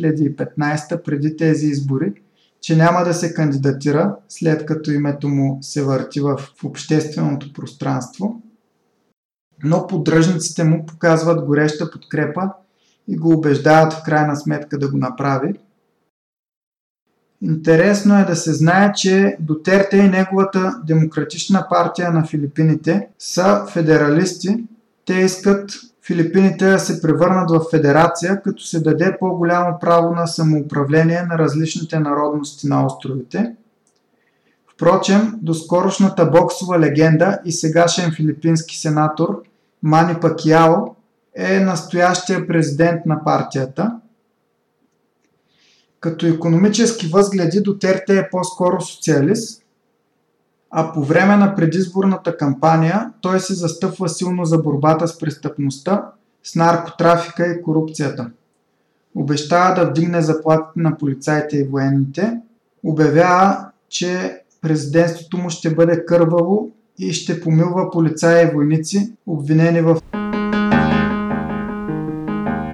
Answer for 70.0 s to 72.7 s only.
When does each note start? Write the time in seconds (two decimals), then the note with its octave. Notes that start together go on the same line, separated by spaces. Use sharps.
70.13 G#3
70.33 G#3
70.53 G#3
70.71 D#2
70.91 G#3
71.10 G#3
71.30 D#2
71.49 G#3
71.68 G#3
71.88 D#3
72.08 D#3
72.28 G#3
72.46 D#2